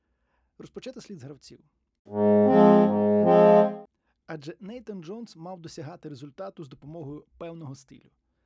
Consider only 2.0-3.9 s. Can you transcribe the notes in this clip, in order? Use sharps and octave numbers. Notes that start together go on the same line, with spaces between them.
G#2
F3 G#3 C4
G#2
F3 G#3 C4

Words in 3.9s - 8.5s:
Адже Нейтан Джонс мав досягати результату з допомогою певного стилю.